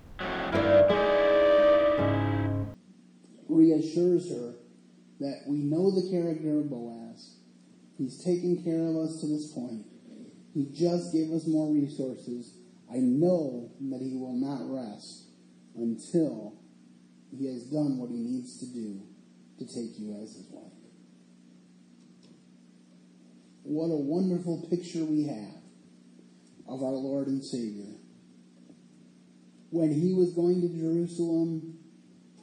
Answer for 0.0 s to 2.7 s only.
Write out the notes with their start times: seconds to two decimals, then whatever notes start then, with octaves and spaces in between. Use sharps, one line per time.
0.21 F2 A2 F#3
0.52 G2 D#3 A#3 E4 B4 D5
0.89 G#3 D#4 E4 D5
1.97 G#2 C#3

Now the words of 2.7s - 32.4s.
reassures her that we know the character of Boaz. He's taken care of us to this point. He just gave us more resources. I know that he will not rest until he has done what he needs to do to take you as his wife. What a wonderful picture we have of our Lord and Savior. When he was going to Jerusalem